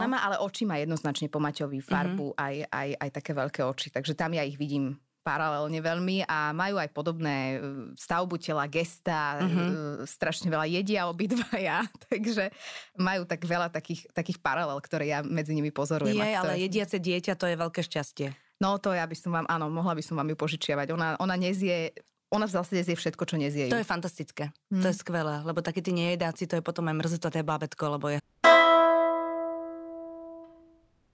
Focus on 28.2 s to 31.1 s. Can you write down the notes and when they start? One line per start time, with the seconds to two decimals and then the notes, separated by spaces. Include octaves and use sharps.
28.44 E4 C5 D#5 E5